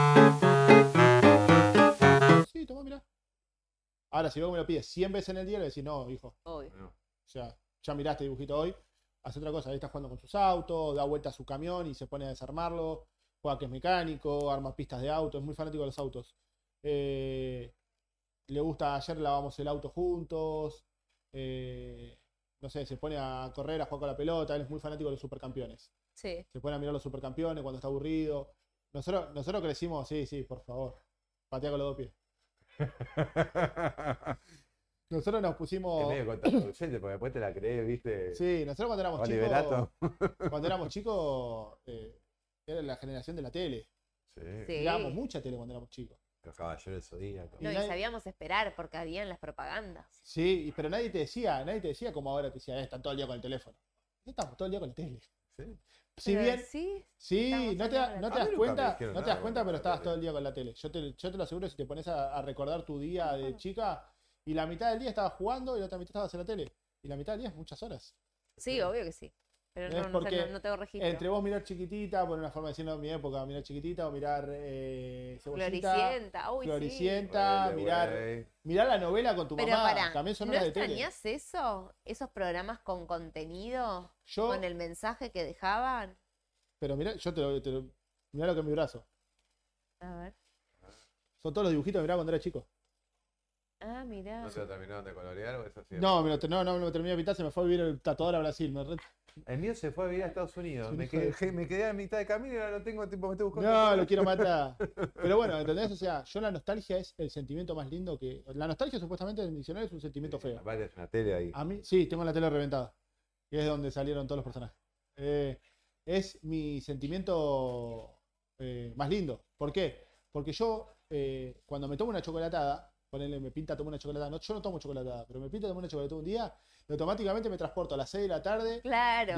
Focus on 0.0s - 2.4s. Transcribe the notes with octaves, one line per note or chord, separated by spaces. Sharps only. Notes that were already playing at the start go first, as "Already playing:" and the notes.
Already playing: D3
A3 C#4 G#4
C#3 F#3
A3 C#4 G#4
B2 E3
G#2 G#3 D4 G#4
G#2 E3
G#3 D4 G#4
F#2 C#3
C#3
E3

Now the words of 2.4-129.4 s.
Sí, toma, mira. Ahora, si luego me lo pide 100 veces en el día, le decís, no, hijo. Obvio. O sea, ya miraste dibujito hoy, hace otra cosa. Ahí está jugando con sus autos, da vuelta a su camión y se pone a desarmarlo. Juega que es mecánico, arma pistas de auto, es muy fanático de los autos. Eh, le gusta, ayer lavamos el auto juntos. eh, no sé, se pone a correr, a jugar con la pelota. Él es muy fanático de los supercampeones. Sí. Se pone a mirar los supercampeones cuando está aburrido. Nosotros, nosotros crecimos, sí, sí, por favor. Patea con los dos pies. Nosotros nos Es pusimos. medio contraproducente porque después te la crees, ¿viste? Sí, nosotros cuando éramos Oliverato. chicos. Cuando éramos chicos, eh, era la generación de la tele. Sí. Sí. Mirábamos mucha tele cuando éramos chicos. Los caballeros del Zodíaco. Y No, y nadie- sabíamos esperar porque habían las propagandas. Sí, y- pero nadie te decía, nadie te decía como ahora te decía, eh, están todo el día con el teléfono. Estamos todo el día con la tele. Sí. Si Pero bien, Sí, no te, no te das cuenta, no te das cuenta, pero estabas todo el día con la tele. Yo te, yo te lo aseguro si te pones a, a recordar tu día de chica y la mitad del día estabas jugando y la otra mitad estabas en la tele. Y la mitad del día es muchas horas. Sí, obvio que sí. Pero Es no, no, sé, porque no, no tengo registro. Entre vos mirar chiquitita, por una forma de decirlo en mi época, mirar chiquitita o mirar eh, cebollita, Floricienta, uy, sí. Floricienta, Huele, mirar, mirar la novela con tu Pero mamá. pará, También son ¿no horas de tele. extrañas eso? ¿Esos programas con contenido? Yo, ¿Con el mensaje que dejaban? pero mirá, yo te lo, te lo- mirá lo que es mi brazo. A ver. Son todos los dibujitos que miraba cuando era chico. Ah, mirá. ¿No se lo terminaron de colorear o es así? No, me lo, no, no me lo terminé de pintar, se me fue a vivir el tatuador a Brasil. me re- El mío se fue a vivir a Estados Unidos. Sí, Me quedé, me quedé a mitad de camino y ahora no tengo tiempo. Me estoy buscando. No, lo quiero matar. Pero bueno, ¿entendés? O sea, yo la nostalgia es el sentimiento más lindo que. La nostalgia supuestamente en el diccionario es un sentimiento feo. Aparte es una tele ahí. A mí, sí, tengo la tele reventada. Y es donde salieron todos los personajes. Eh, es mi sentimiento eh, más lindo. ¿Por qué? Porque yo, eh, cuando me tomo una chocolatada, ponele, me pinta tomar una chocolatada. No, yo no tomo chocolatada, pero me pinta tomar una chocolatada un día y automáticamente me transporto a las 6 de la tarde Claro.